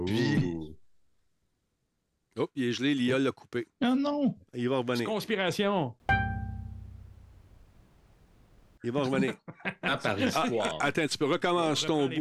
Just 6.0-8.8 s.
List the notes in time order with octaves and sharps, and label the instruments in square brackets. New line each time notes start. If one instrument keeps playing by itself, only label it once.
[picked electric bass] B1 F#2 A2 [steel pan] G5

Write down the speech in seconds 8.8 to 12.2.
Il va revenir. hein, par histoire. Attends, tu peux recommencer ton les bout.